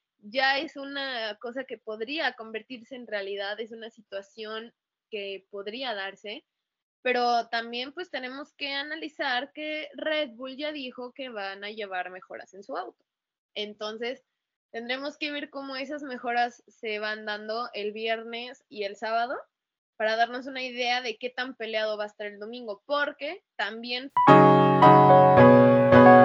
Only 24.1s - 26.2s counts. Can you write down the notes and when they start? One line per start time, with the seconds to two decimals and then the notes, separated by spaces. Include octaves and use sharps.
24.17 B5
24.27 C#3 F#3 D#4 G#5 C#6
24.82 C#3 F#3 D#4 F#5 B5
25.09 C#5 F#5
25.37 B2 B3 G#4 B4 C#5
25.92 B2 B3 G#4 B4 C#5
26.06 C#5 F#5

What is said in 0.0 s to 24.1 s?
Ya es una cosa que podría convertirse en realidad, es una situación que podría darse, pero también pues tenemos que analizar que Red Bull ya dijo que van a llevar mejoras en su auto. Entonces, Tendremos que ver cómo esas mejoras se van dando el viernes y el sábado para darnos una idea de qué tan peleado va a estar el domingo, porque también